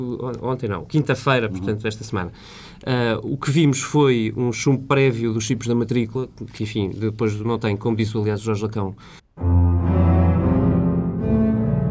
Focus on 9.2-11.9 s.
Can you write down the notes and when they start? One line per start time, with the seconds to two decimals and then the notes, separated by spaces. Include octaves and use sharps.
9.37 F2
9.80 F2 A#2 E3 F#3
10.37 G#1 E2 G#2 C3 F3
10.77 A2
11.19 F#1 C#2 A2 A3
11.51 A#1 G2 A#2 C#3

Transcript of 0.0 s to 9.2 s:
ontem não, quinta-feira, portanto, esta semana. Uh, o que vimos foi um chumbo prévio dos chips da matrícula, que, enfim, depois não tem, como disse, aliás, o Jorge Lacão,